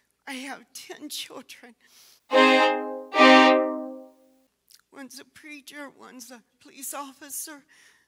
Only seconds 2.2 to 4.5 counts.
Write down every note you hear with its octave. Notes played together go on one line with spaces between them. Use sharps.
C4 D#4 G#4 C5
C4 D#4 G4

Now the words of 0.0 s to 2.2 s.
I have 10 children.